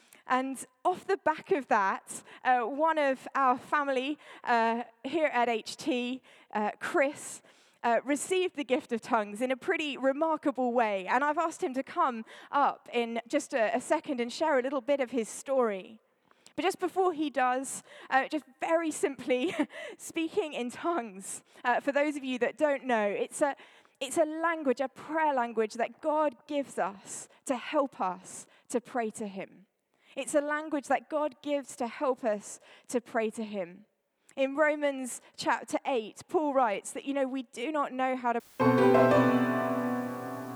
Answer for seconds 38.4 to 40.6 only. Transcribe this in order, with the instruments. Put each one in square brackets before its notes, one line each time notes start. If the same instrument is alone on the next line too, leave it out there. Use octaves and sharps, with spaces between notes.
[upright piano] B2 A4 C5
B2 G4 B4
B2 C5 E5
B2 B4 D5
B2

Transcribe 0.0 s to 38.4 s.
And off the back of that, uh, one of our family uh, here at HT, uh, Chris, uh, received the gift of tongues in a pretty remarkable way. And I've asked him to come up in just a, a second and share a little bit of his story. But just before he does, uh, just very simply, speaking in tongues, uh, for those of you that don't know, it's a, it's a language, a prayer language that God gives us to help us to pray to Him. It's a language that God gives to help us to pray to Him. In Romans chapter 8, Paul writes that, you know, we do not know how to